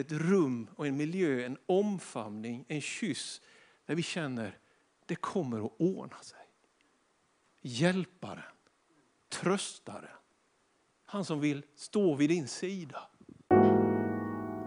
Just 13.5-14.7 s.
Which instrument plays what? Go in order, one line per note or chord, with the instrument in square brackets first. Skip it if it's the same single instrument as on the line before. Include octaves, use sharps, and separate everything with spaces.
[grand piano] G#2 E3 G3 A#3 F#4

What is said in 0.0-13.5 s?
ett rum och en miljö, en omfamning, en kyss där vi känner det kommer att ordna sig. Hjälparen, tröstaren, han som vill stå vid din sida.